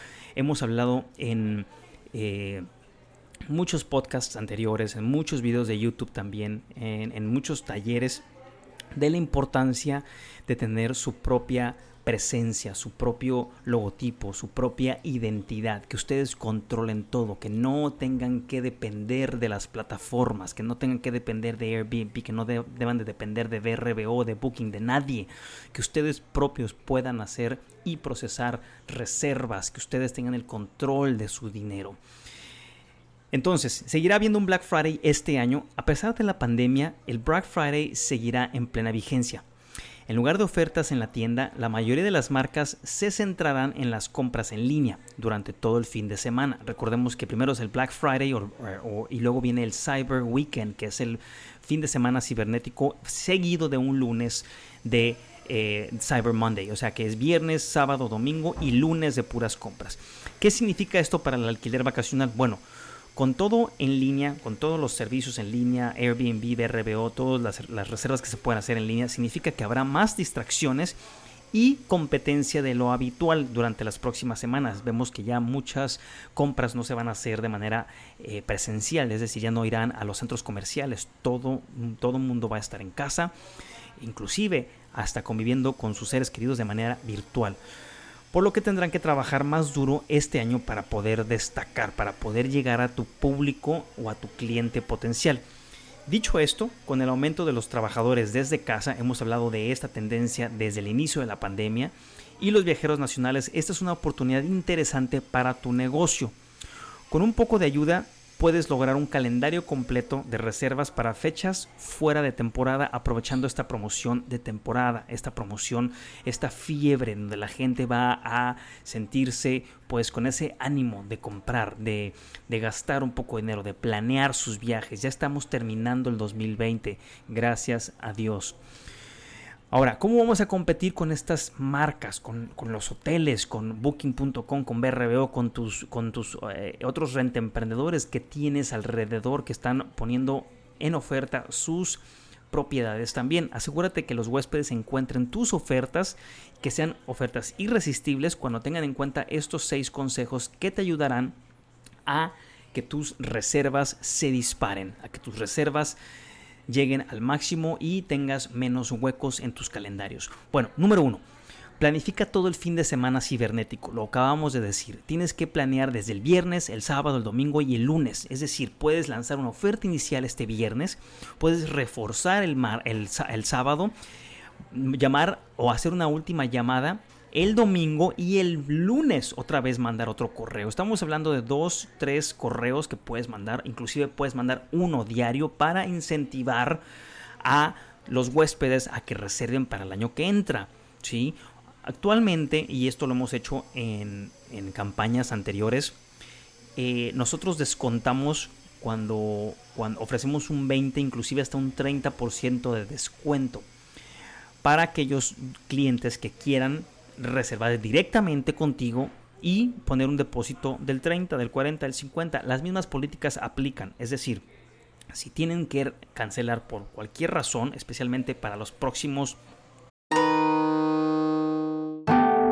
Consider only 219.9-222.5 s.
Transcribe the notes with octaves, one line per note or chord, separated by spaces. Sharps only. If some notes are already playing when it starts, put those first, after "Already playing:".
D#3 B4 A#5
A3 B3 G4